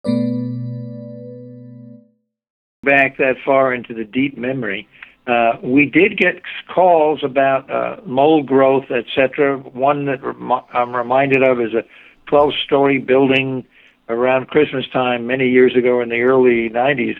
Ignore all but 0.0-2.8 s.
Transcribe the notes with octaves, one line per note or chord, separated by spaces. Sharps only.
B2 A3 B3 B4 D5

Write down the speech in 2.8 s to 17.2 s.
back that far into the deep memory. Uh, we did get calls about uh, mold growth, etc. One that rem- I'm reminded of is a 12-story building around Christmas time many years ago in the early 90s